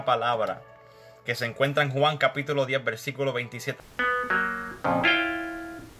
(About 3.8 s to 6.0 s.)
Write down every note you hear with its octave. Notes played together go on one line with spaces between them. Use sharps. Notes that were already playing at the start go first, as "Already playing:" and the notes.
B3
F#3 A#3
F2 A#2 C#3
E4 F4 C#5 G5